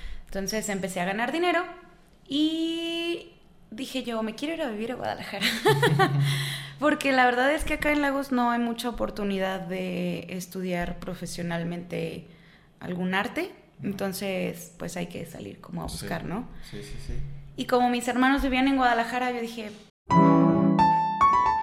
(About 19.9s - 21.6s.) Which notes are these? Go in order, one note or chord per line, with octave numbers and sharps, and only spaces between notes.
E3 G3 C#4 B5
A5
C#6
B5
A5